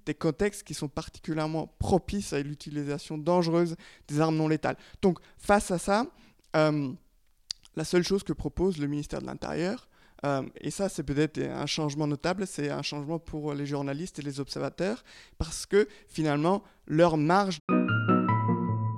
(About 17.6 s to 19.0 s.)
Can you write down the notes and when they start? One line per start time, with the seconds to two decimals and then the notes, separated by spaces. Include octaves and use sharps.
17.69 F#3 B3 D#4 D#6
17.88 A2 F6
18.08 F#3 B3 D#4 E6
18.29 A2 B5
18.48 F3 A#3
18.68 A2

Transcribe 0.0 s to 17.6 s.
des contextes qui sont particulièrement propices à l'utilisation dangereuse des armes non létales. Donc face à ça, euh, la seule chose que propose le ministère de l'Intérieur, euh, et ça, c'est peut-être un changement notable, c'est un changement pour les journalistes et les observateurs, parce que finalement, leur marge